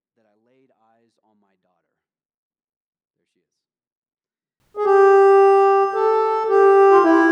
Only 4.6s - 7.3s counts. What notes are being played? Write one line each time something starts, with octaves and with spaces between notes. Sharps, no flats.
G#4
G4
A4
G4
F4
E4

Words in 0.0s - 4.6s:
that I laid eyes on my daughter. There she is.